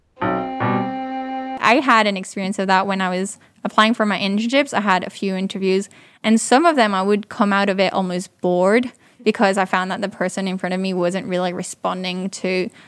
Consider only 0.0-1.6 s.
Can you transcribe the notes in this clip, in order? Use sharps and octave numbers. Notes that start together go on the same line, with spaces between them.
B1 C4
B2 G3